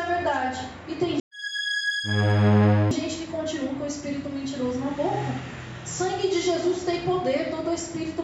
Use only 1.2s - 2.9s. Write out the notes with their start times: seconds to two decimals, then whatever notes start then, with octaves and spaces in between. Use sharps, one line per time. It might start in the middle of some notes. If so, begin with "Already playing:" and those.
1.31 G#6
2.03 G#2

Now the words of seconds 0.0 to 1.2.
a verdade. E tem